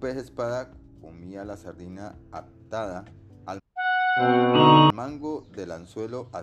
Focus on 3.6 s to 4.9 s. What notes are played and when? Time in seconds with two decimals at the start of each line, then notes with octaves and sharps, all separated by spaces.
3.76 F#5
4.17 B2 C4
4.55 D3 D#4 A#5 C#6 F#7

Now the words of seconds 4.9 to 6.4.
mango del anzuelo a